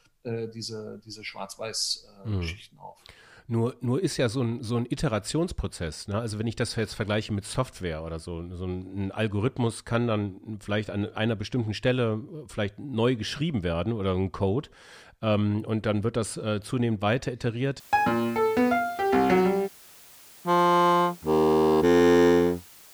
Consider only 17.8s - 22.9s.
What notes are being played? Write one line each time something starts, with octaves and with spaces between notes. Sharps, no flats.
G#5
A#2
A4
B3
F5
G4
C2
F#3
G3
F3
D#2
F2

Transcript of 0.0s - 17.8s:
äh, diese, diese Schwarz-Weiß-Geschichten äh, mhm. auf. Nur, nur ist ja so ein, so ein Iterationsprozess. Ne? Also wenn ich das jetzt vergleiche mit Software oder so, so ein, Algorithmus kann dann vielleicht an einer bestimmten Stelle vielleicht neu geschrieben werden oder ein Code. Ähm, und dann wird das äh, zunehmend weiter iteriert.